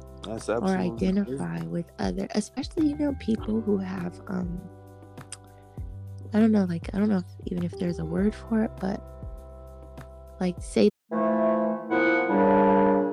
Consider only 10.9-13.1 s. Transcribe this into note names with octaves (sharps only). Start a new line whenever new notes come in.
E3 F3 A3
A#2 F3 B3 E4 F#5
A#2 C#3 G3 D4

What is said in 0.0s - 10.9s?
That's absolutely or identify true. with other, especially you know people who have um. I don't know, like I don't know if, even if there's a word for it, but like say